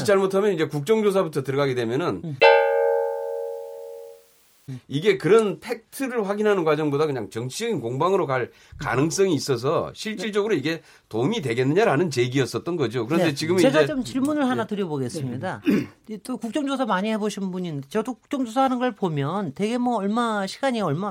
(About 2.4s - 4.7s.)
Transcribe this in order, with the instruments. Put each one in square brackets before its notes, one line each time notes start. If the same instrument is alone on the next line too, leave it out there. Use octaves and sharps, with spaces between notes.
[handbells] A#4 C#5 D#5 G#5 A5 G6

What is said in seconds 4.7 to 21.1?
이게 그런 팩트를 확인하는 과정보다 그냥 정치적인 공방으로 갈 가능성이 있어서 실질적으로 이게 도움이 되겠느냐라는 제기였었던 거죠. 그런데 네. 지금 제가 좀 질문을 하나 네. 드려보겠습니다. 또 국정조사 많이 해보신 분인데 저도 국정조사 하는 걸 보면 되게 뭐 얼마 시간이 얼마